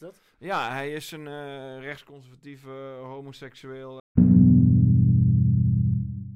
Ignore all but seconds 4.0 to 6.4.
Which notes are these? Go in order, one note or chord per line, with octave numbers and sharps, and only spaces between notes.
E1 G2 F#3 B3